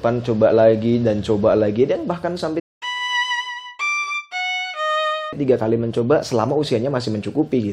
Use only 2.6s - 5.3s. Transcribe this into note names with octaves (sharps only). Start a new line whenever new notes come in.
B5
D6
F#5
D#5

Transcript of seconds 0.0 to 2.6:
depan coba lagi dan coba lagi dan bahkan sampai